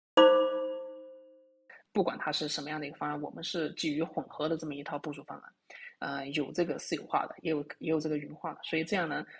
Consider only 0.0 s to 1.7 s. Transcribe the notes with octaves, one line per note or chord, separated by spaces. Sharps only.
D#4 C5 B5 D6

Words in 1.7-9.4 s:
不管它是什么样的一个方案，我们是基于混合的这么一套部署方案。呃，有这个私有化的，也有也有这个云化的，所以这样呢，